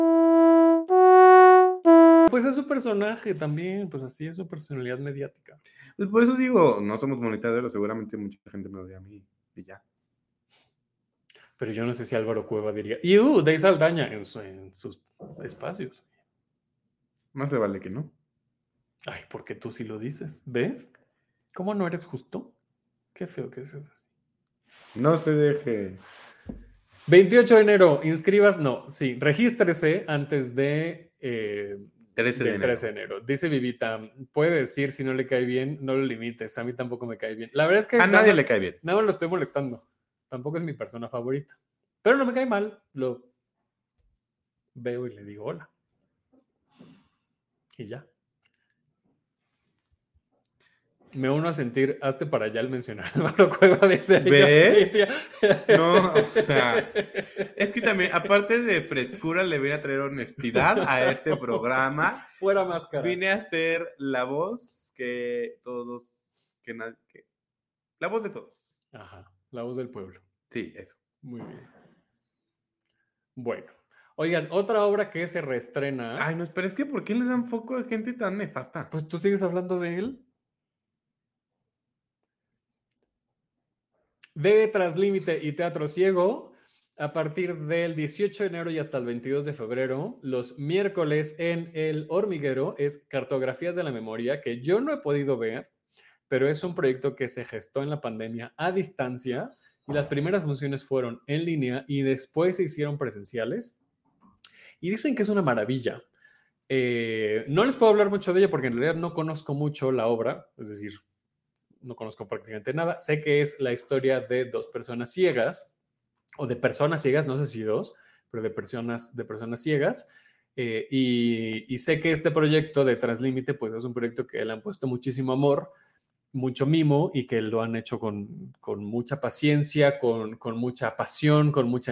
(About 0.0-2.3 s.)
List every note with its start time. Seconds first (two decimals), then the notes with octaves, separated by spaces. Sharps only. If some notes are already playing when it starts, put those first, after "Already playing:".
Already playing: E4
0.90 F#4
1.86 E4